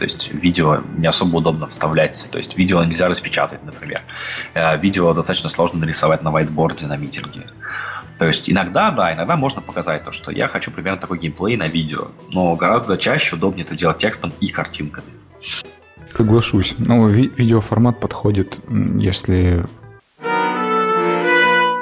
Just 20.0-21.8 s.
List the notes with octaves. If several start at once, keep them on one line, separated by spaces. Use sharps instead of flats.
D#3 F#3 B3 D4 A#4
A4
F3 A#3 D4
B4